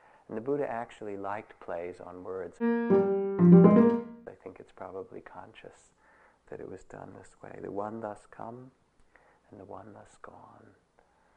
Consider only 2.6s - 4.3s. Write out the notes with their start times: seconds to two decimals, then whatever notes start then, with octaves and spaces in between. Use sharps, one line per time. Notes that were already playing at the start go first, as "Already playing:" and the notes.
Already playing: A#3
2.90 G3
3.39 F3
3.52 G3
3.64 G#3
3.76 A#3